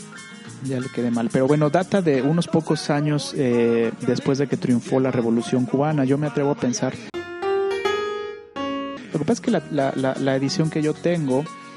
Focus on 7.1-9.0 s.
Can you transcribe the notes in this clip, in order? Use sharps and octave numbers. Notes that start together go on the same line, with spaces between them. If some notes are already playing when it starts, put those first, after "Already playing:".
F4
G4
A#4
G#4
C#4